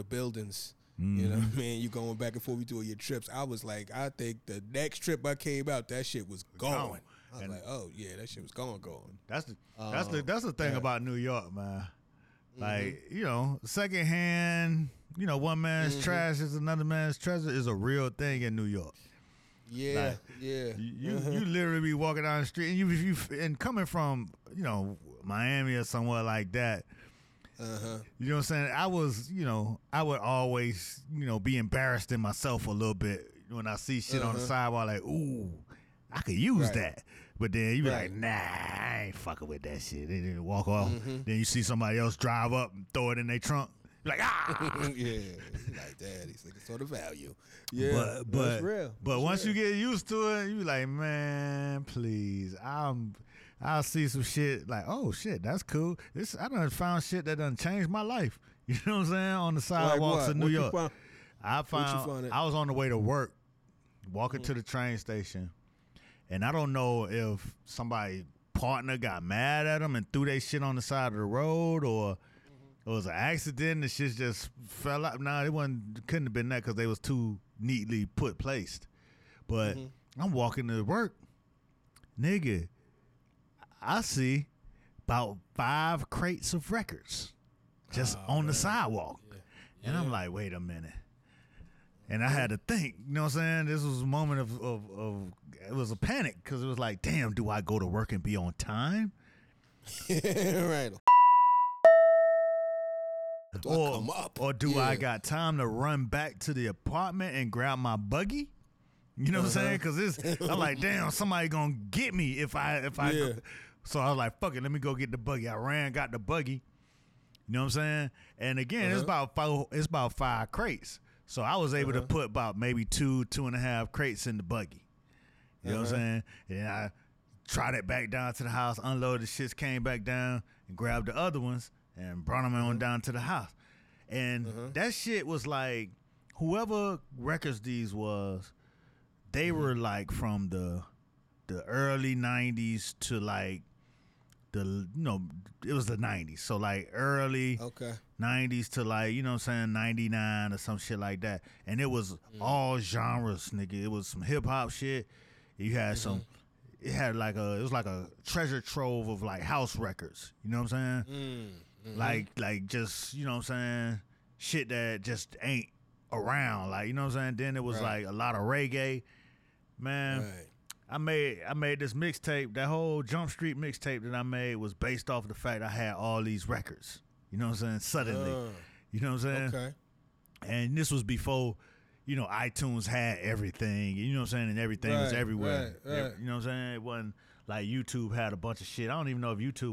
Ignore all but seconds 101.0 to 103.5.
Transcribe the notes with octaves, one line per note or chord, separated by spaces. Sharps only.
B5
E5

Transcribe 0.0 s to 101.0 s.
buildings. You know what Mm-hmm. I mean? You going back and forth between your trips. I was like, I think the next trip I came out, that shit was gone. I was And- like, oh yeah, that shit was gone, gone. That's the that's the um, that's the thing yeah. about New York, man. Mm-hmm. Like you know, secondhand, you know, one man's mm-hmm. trash is another man's treasure is a real thing in New York. Yeah, yeah. You you, mm-hmm. you literally be walking down the street and you you and coming from you know Miami or somewhere like that. Uh-huh. You know what I'm saying? I was, you know, I would always, you know, be embarrassed in myself a little bit when I see shit on the Uh-huh. sidewalk, like, ooh, I could use Right. that. But then you be Right. like, Mm-hmm. nah, I ain't fucking with that shit. And then walk off. Then you see somebody else drive up and throw it in their trunk. You're like, ah. yeah, like that. He's like, it's sort of value. Yeah, but but real. but once real. you get used to it, you like, man, please, I'm. I'll see some shit like, oh shit, that's cool. This I done found shit that done changed my life. You know what I'm saying? On the sidewalks what? of New What York. found? I you found? I was on the way to work, walking to mm. the train station, and I don't know if somebody partner got mad at them and threw their shit on the side of the road or mm-hmm. it was an accident. The shit just fell out. Nah, it wasn't. Couldn't have been that because they was too neatly put placed. But mm-hmm. I'm walking to work, nigga. I see about five crates of records just oh, on the sidewalk, and I'm like, wait a minute. And I had to think, you know what I'm saying? This was a moment of, of, of it was a panic because it was like, damn, do I go to work and be on time? right.